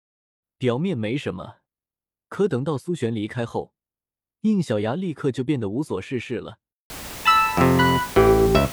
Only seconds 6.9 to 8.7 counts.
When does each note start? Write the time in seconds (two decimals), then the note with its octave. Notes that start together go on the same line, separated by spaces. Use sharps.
7.25 A5 B5 E6
7.57 F2 C3
7.79 B5 F#6
8.16 A1 E3 G4
8.55 C#2 E5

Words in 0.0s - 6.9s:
表面没什么，可等到苏璇离开后，应小牙立刻就变得无所事事了。